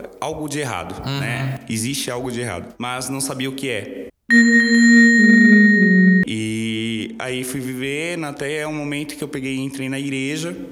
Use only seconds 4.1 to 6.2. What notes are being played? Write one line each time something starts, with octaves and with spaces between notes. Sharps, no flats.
A#3 A#6
A#6
A#6
A#3
G#3
G#3
F#3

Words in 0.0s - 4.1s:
algo de errado, uhum. né? Existe algo de errado, mas não sabia o que é.